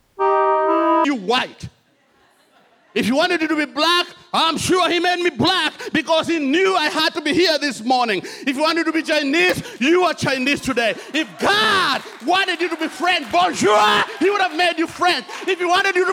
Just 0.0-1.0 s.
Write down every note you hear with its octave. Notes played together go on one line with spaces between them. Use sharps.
D#4 G4
E4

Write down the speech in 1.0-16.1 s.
you white. If he wanted to be black, I'm sure he made me black because he knew I had to be here this morning. If you wanted to be Chinese, you are Chinese today. If God wanted you to be French, bonjour, he would have made you French. If he wanted you to